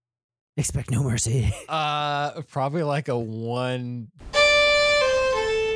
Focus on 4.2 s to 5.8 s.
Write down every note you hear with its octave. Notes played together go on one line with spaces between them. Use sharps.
D5
C5
A4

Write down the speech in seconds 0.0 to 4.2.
Expect No Mercy? Uh probably like a one